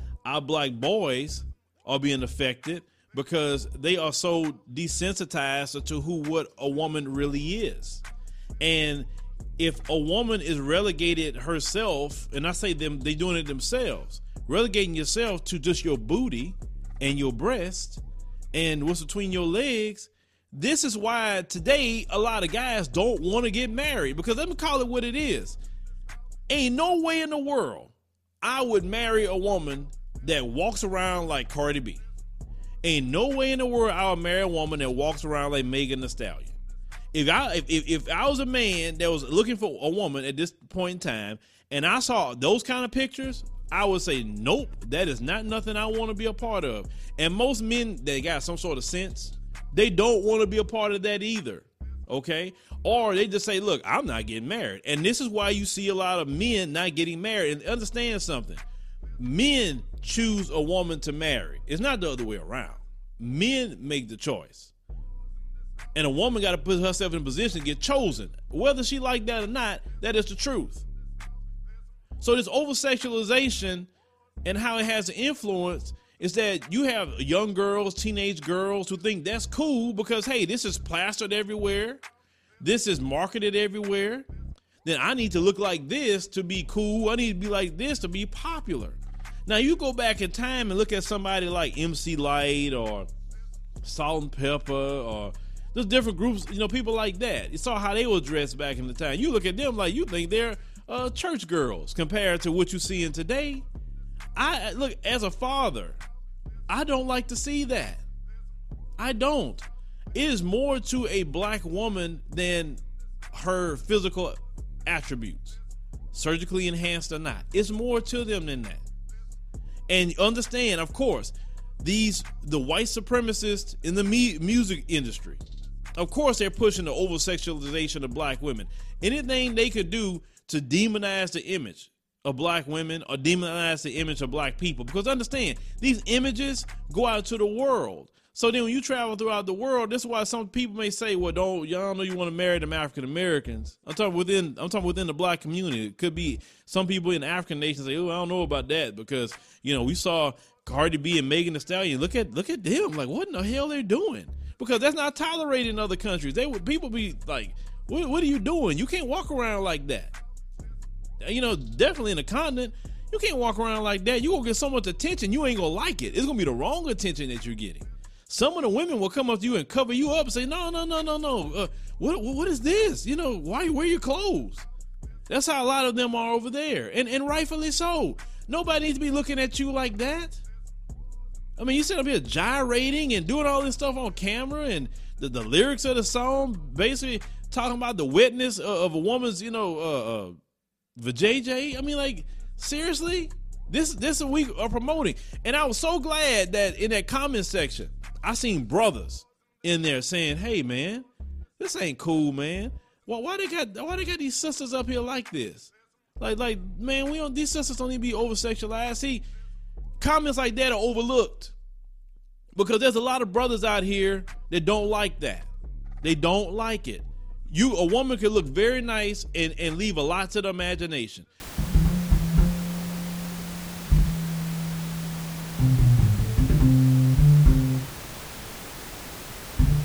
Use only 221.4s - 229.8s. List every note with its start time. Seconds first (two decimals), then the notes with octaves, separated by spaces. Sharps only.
221.58 F3
221.74 E3
221.85 F3
222.11 E3
222.38 F3
223.92 F3
223.98 E3
225.59 C3
225.79 B2
225.99 G#2
226.18 A2
226.38 C3
226.50 D3
226.60 C3
227.18 D3
227.46 C3
229.59 C3
229.67 D3